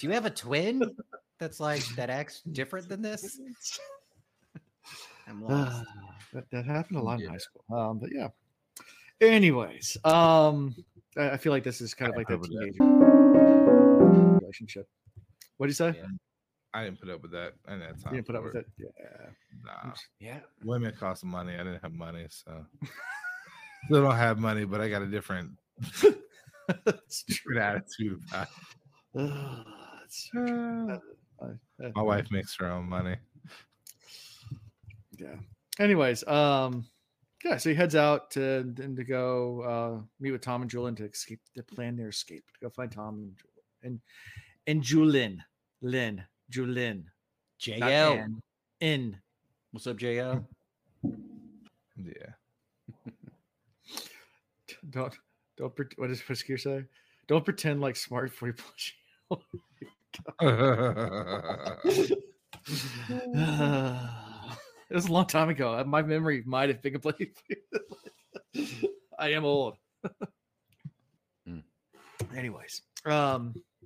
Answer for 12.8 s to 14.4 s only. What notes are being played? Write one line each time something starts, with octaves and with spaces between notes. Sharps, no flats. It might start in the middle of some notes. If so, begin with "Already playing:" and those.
Already playing: C4 D4
C#4 D#4
C#4 D#4
B3 C#4
F3 G3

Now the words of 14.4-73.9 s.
relationship. What do you say? Yeah. I didn't put up with that and that You time. didn't put up with it. Yeah. Nah. Yeah. Women cost money. I didn't have money, so still don't have money, but I got a different, different attitude about it. That's so true. Uh, uh, My wife makes her own money. Yeah. Anyways, um, yeah. So he heads out to then to go uh, meet with Tom and Juilin to escape to plan their escape to go find Tom and Ju- and and Juilin, Lynn, Juilin, not JL. In. What's up, JL? Yeah. Don't don't pre- what does Whisker say? Don't pretend like smart before you push. it was a long time ago. My memory might have been completely. I am old. Mm. Anyways, um,